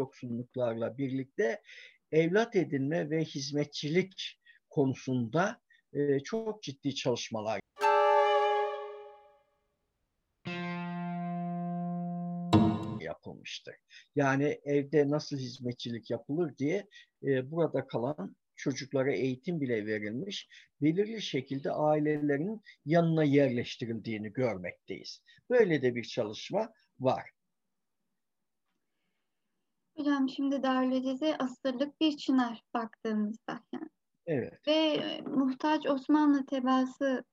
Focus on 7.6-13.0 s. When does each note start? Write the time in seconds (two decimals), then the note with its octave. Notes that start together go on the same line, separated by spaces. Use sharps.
7.81 G#4 D5 A5 E6 G6
10.47 F3
12.53 G#2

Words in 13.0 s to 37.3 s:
yapılmıştır. Yani evde nasıl hizmetçilik yapılır diye e, burada kalan çocuklara eğitim bile verilmiş, belirli şekilde ailelerin yanına yerleştirildiğini görmekteyiz. Böyle de bir çalışma var. Hocam şimdi Darülceze asırlık bir çınar baktığımızda yani. Evet. Ve muhtaç Osmanlı tebaası